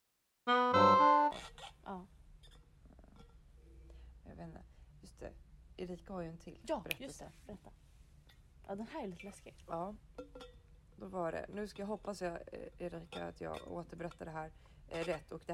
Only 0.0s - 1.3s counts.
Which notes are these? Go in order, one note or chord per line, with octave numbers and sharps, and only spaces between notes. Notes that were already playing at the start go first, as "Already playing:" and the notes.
B3
G2 F#3 C5 E6
D4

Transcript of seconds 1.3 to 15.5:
av. Ja, Jag vet inte. Just det. Erika har ju en till ja berättelse. just det. Berätta. Ja den här är lite läskig. Ja. Då var det. Nu ska jag hoppas jag eh, Erika att jag återberättar det här rätt och det